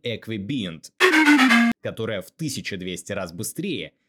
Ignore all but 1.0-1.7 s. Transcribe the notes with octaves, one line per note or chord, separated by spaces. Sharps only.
F#4
D#4
D4
C4
A#3